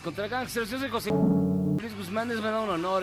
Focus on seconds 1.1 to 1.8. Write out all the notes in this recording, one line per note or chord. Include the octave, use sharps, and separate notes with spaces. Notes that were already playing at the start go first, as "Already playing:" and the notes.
Already playing: F#2 D3 A3 C#4
F#2
D3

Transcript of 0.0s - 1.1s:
contra Gangsters. Yo soy José